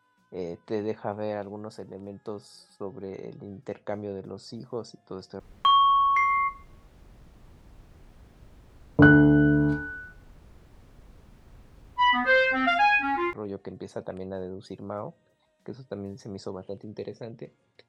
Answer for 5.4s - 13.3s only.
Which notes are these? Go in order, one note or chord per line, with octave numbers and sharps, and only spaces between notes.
C#6
C7
D2 F#6
B5
B3
C5
C4
F5
G#5
C#4
F4